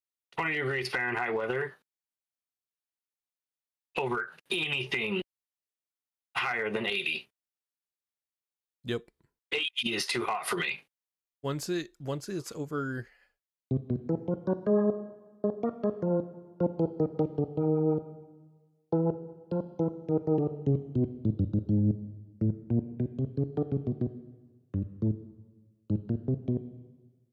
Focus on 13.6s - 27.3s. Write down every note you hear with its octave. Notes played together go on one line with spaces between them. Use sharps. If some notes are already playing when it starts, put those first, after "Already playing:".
C3
B2
E3
F3
F#3
G#3
G#3
A#3
G#3
F3
F3
E3
D#3
D#3
D3
D#3
E3
F3
E3
D#3
D#3
D3
C#3
B2
A2
G2
G#2
G#2
A2
A#2
B2
C3
C#3
D3
C#3
B2
B2
G2
A2
G#2
A#2
C3
B2